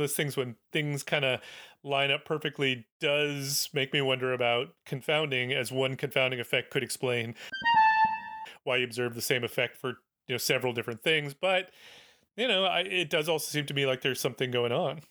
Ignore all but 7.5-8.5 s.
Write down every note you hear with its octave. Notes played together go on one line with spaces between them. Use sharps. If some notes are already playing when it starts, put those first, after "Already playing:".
G6
A#5
A5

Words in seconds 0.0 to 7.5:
those things when things kind of line up perfectly does make me wonder about confounding, as one confounding effect could explain